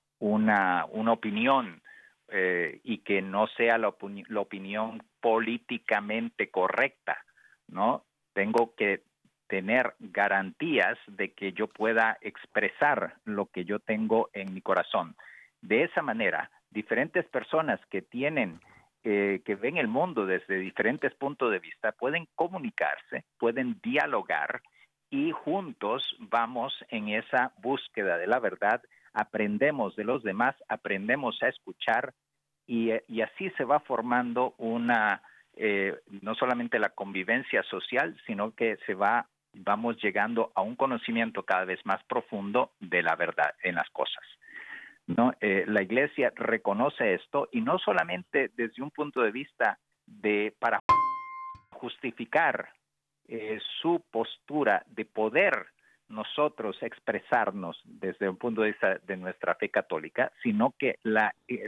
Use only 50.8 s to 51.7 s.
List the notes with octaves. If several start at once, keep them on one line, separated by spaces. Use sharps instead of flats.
C6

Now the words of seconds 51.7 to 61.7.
justificar eh, su postura de poder nosotros expresarnos desde un punto de vista de nuestra fe católica, sino que la, eh,